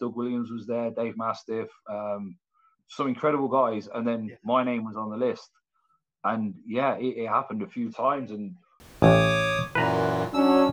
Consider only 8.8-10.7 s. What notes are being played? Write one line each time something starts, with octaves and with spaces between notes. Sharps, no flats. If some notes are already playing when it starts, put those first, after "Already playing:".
A1 C#5 D6 D#6
F#2 A#2 E3 B4 A#5
F#3 C#4 D4 E6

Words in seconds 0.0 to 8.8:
Doug Williams was there, Dave Mastiff, um, some incredible guys. And then yeah. my name was on the list. And yeah, it, it happened a few times. And